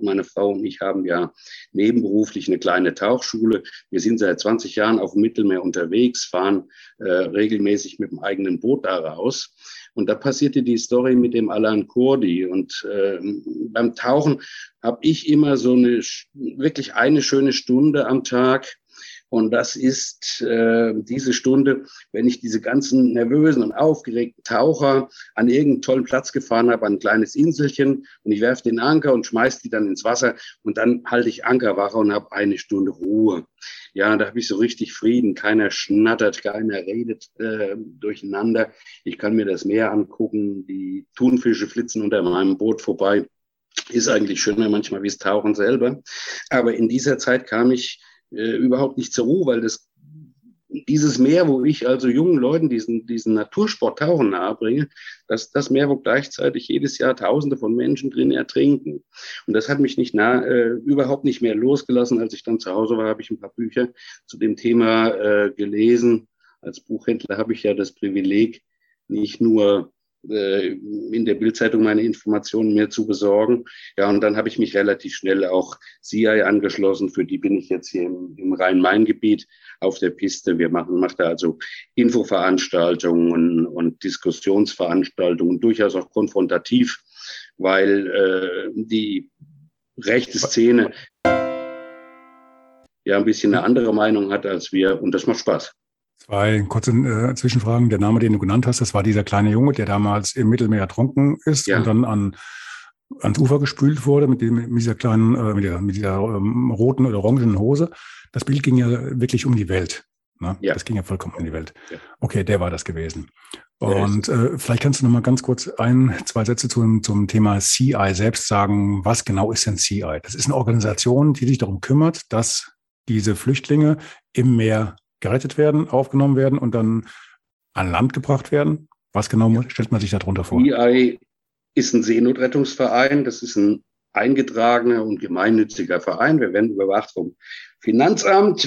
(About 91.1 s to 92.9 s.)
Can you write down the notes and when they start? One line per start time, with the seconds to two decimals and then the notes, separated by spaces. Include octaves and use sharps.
91.25 C4 E4 C5 F5